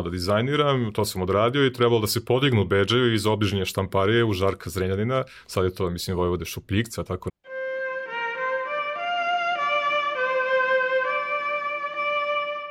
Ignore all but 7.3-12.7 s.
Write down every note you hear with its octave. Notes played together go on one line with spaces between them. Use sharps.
C5
A#4
C5
D5
F5
D5
C5
D5
D5